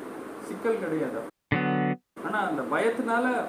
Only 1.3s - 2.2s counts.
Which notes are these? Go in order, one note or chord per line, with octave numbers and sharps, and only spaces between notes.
D3 F#3 B3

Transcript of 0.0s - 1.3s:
சிக்கல் கிடையாது.